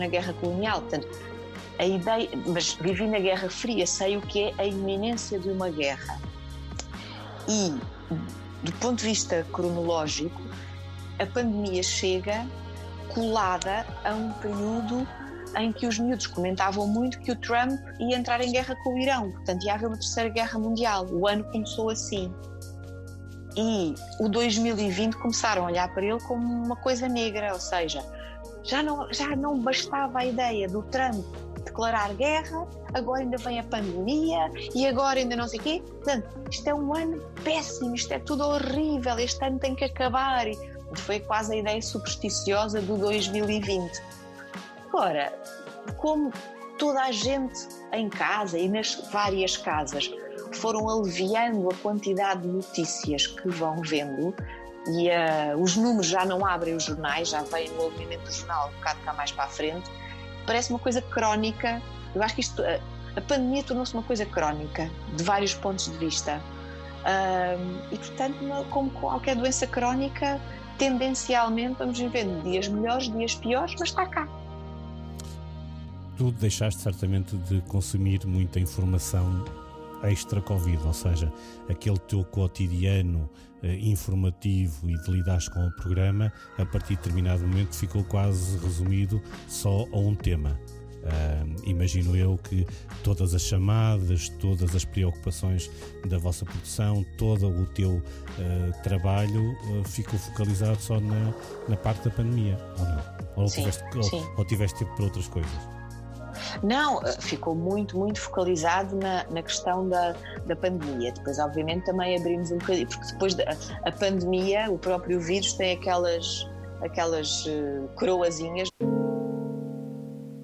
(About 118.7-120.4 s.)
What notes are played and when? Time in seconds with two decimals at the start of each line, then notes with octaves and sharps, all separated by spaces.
118.81 D3 A3 C4 A#4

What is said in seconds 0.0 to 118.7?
na guerra colonial, portanto a ideia, mas vivi na Guerra Fria, sei o que é a iminência de uma guerra. E, do ponto de vista cronológico, a pandemia chega colada a um período em que os miúdos comentavam muito que o Trump ia entrar em guerra com o Irão, portanto ia haver uma terceira guerra mundial. O ano começou assim. e o 2020 começaram a olhar para ele como uma coisa negra, ou seja, já não, já não bastava a ideia do Trump declarar guerra, agora ainda vem a pandemia e agora ainda não sei o quê. Portanto, isto é um ano péssimo, isto é tudo horrível, este ano tem que acabar. E foi quase a ideia supersticiosa do 2020. Agora, como toda a gente em casa e nas várias casas foram aliviando a quantidade de notícias que vão vendo e uh, os números já não abrem os jornais, já vem o movimento do jornal um bocado cá mais para a frente, parece uma coisa crónica. Eu acho que isto, a, a pandemia tornou-se uma coisa crónica, de vários pontos de vista. E portanto, como qualquer doença crónica, tendencialmente vamos vivendo dias melhores, dias piores, mas está cá tu deixaste certamente de consumir muita informação extra-Covid, ou seja, aquele teu cotidiano eh, informativo e de lidares com o programa, a partir de determinado momento ficou quase resumido só a um tema. Uh, imagino eu que todas as chamadas, todas as preocupações da vossa produção, todo o teu uh, trabalho uh, ficou focalizado só na, na parte da pandemia, ou não? Ou, sim, tiveste, ou, ou tiveste tempo para outras coisas? Não, eh, ficou muito, muito focalizado na, na questão da, da pandemia. Depois, obviamente, também abrimos um bocadinho, porque depois da a pandemia, o próprio vírus tem aquelas aquelas uh, coroazinhas,